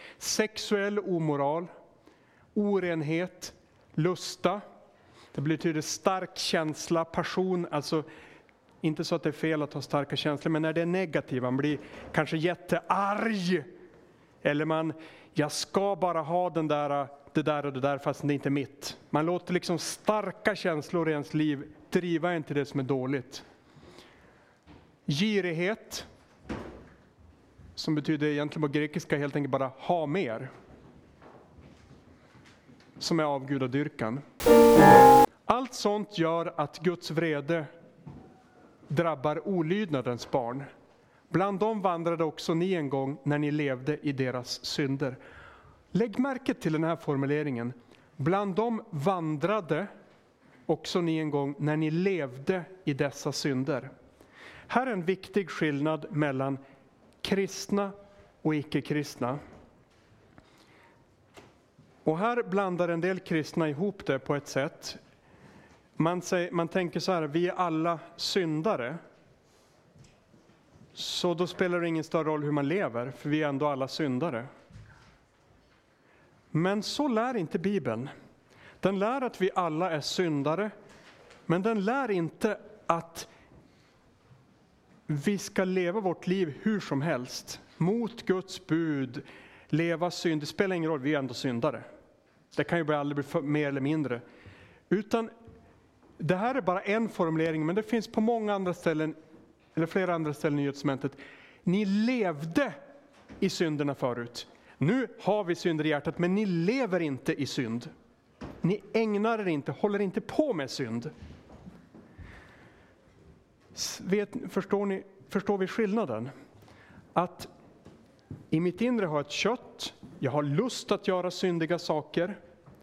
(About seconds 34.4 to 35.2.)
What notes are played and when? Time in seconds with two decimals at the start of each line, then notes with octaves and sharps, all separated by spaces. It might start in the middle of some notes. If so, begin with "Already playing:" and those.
34.46 A#3 D4 A#4
34.76 D3 G3 D4 D#4 G#5
34.90 C3 A#4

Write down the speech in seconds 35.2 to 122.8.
Allt sånt gör att Guds vrede drabbar olydnadens barn. Bland dem vandrade också ni en gång när ni levde i deras synder. Lägg märke till den här formuleringen. Bland dem vandrade också ni en gång när ni levde i dessa synder. Här är en viktig skillnad mellan kristna och icke-kristna. Och här blandar en del kristna ihop det på ett sätt. Man, säger, man tänker så här, vi är alla syndare. Så då spelar det ingen större roll hur man lever, för vi är ändå alla syndare. Men så lär inte Bibeln. Den lär att vi alla är syndare, men den lär inte att vi ska leva vårt liv hur som helst, mot Guds bud, leva synd. Det spelar ingen roll, vi är ändå syndare. Det kan ju aldrig bli mer eller mindre. Utan det här är bara en formulering, men det finns på många andra ställen, eller flera andra ställen i Nya Testamentet. Ni levde i synderna förut. Nu har vi synder i hjärtat, men ni lever inte i synd. Ni ägnar er inte, håller inte på med synd. Vet, förstår, ni, förstår vi skillnaden? Att i mitt inre har jag ett kött, jag har lust att göra syndiga saker.